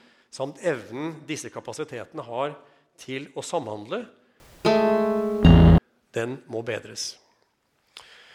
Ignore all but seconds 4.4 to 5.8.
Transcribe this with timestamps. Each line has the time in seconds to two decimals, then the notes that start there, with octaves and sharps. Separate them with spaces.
4.65 G#3 A3
5.45 G#1 E2 A#5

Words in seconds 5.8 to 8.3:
den må bedres.